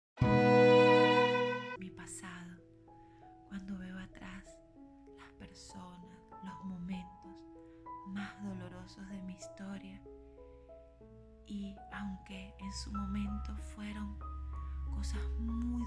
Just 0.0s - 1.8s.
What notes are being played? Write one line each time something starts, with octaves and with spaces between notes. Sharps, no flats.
B2 G#3 B3 D#4 B4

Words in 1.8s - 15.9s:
mi pasado, cuando veo atrás las personas, los momentos más dolorosos de mi historia, y aunque en su momento fueron cosas muy